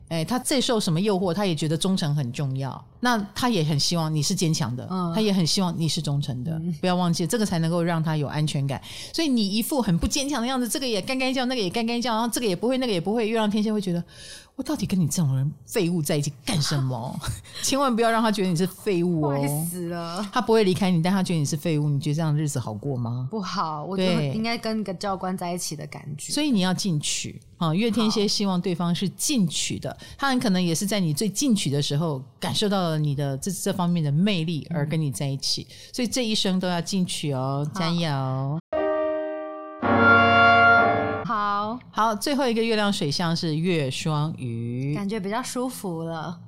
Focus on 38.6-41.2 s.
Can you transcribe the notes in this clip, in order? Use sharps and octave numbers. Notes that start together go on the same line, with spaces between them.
D#4 G4
C2 G2 A#2 A#4 C#5 F5
A1 G2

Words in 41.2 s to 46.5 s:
好好，最后一个月亮水象是月双鱼，感觉比较舒服了。